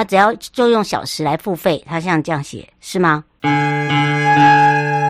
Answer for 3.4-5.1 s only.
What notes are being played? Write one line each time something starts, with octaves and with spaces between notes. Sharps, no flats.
D3 G#5
D3
D3